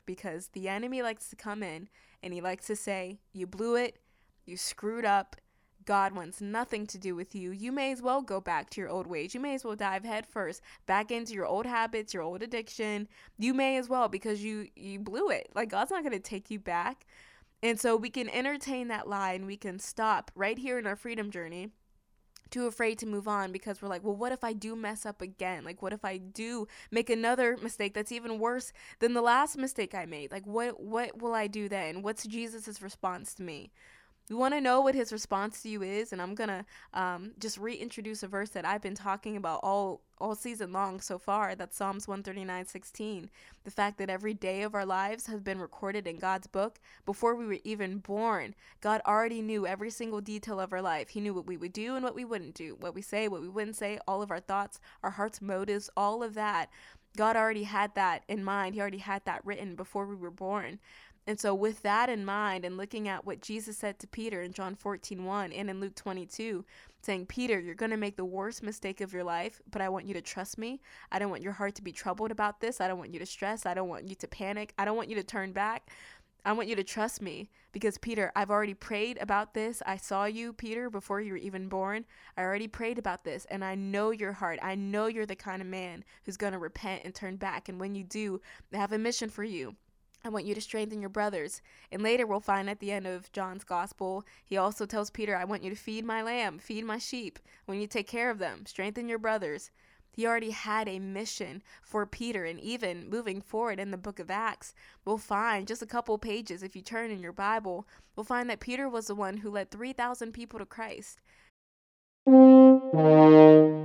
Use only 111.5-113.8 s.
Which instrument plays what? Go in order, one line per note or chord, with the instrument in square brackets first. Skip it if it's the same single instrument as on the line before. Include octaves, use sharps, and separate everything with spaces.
[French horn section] C4
D#3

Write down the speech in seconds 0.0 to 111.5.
Because the enemy likes to come in and he likes to say, You blew it, you screwed up, God wants nothing to do with you, you may as well go back to your old ways. You may as well dive headfirst back into your old habits, your old addiction. You may as well because you you blew it. Like God's not going to take you back. And so we can entertain that lie and we can stop right here in our freedom journey too afraid to move on because we're like, well, what if I do mess up again? Like, what if I do make another mistake that's even worse than the last mistake I made? Like, what what will I do then? What's Jesus's response to me? You want to know what his response to you is, and I'm gonna um, just reintroduce a verse that I've been talking about all all season long so far. That's Psalms 139:16. The fact that every day of our lives has been recorded in God's book before we were even born. God already knew every single detail of our life. He knew what we would do and what we wouldn't do, what we say, what we wouldn't say, all of our thoughts, our heart's motives, all of that. God already had that in mind. He already had that written before we were born. And so, with that in mind, and looking at what Jesus said to Peter in John 14 1 and in Luke 22, saying, Peter, you're going to make the worst mistake of your life, but I want you to trust me. I don't want your heart to be troubled about this. I don't want you to stress. I don't want you to panic. I don't want you to turn back. I want you to trust me because, Peter, I've already prayed about this. I saw you, Peter, before you were even born. I already prayed about this, and I know your heart. I know you're the kind of man who's going to repent and turn back. And when you do, I have a mission for you. I want you to strengthen your brothers. And later we'll find at the end of John's gospel, he also tells Peter, I want you to feed my lamb, feed my sheep. When you take care of them, strengthen your brothers. He already had a mission for Peter. And even moving forward in the book of Acts, we'll find just a couple pages, if you turn in your Bible, we'll find that Peter was the one who led 3,000 people to Christ.